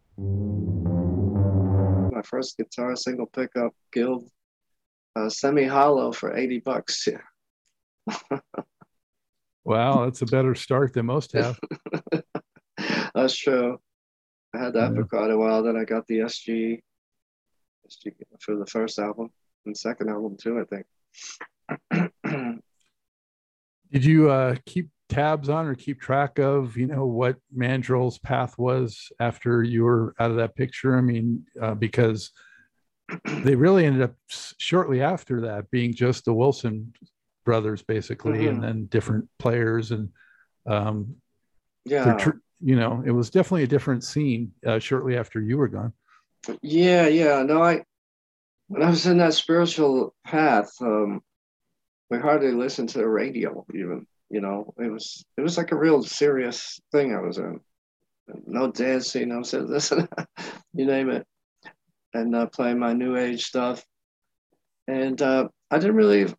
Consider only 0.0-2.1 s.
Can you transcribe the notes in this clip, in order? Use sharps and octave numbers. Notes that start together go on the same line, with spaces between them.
G2
G#2
F2
E2
F2
F#2
G2
G#2
G2
F#2
G2
F#2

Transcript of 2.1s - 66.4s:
my first guitar, single pickup, guild, uh, semi hollow for eighty bucks. Yeah. wow, that's a better start than most have. that's true. I had that yeah. for quite a while. Then I got the SG, SG for the first album and second album too. I think. Did you uh, keep tabs on or keep track of, you know, what Mandrill's path was after you were out of that picture? I mean, uh, because they really ended up shortly after that being just the Wilson brothers, basically, mm-hmm. and then different players and um, yeah, tr- you know, it was definitely a different scene uh, shortly after you were gone. Yeah, yeah. No, I when I was in that spiritual path, um, we hardly listened to the radio even. You know, it was it was like a real serious thing I was in. No dancing, no this, you name it, and uh, playing my new age stuff. And uh, I didn't really,